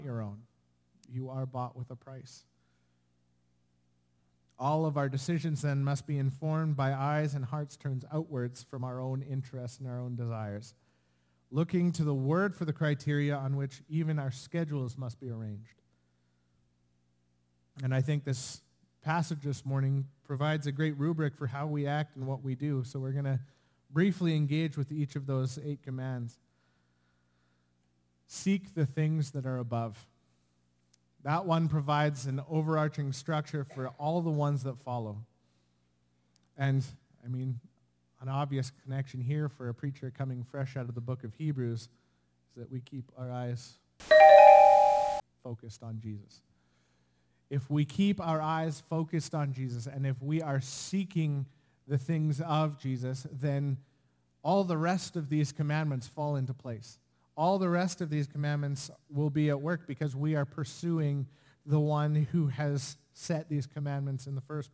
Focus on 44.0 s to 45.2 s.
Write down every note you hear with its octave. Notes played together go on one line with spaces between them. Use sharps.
D#5
G5
D5
G#5
G5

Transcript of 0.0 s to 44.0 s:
your own. You are bought with a price. All of our decisions then must be informed by eyes and hearts turned outwards from our own interests and our own desires, looking to the Word for the criteria on which even our schedules must be arranged. And I think this passage this morning provides a great rubric for how we act and what we do. So we're going to briefly engage with each of those eight commands. Seek the things that are above. That one provides an overarching structure for all the ones that follow. And, I mean, an obvious connection here for a preacher coming fresh out of the book of Hebrews is that we keep our eyes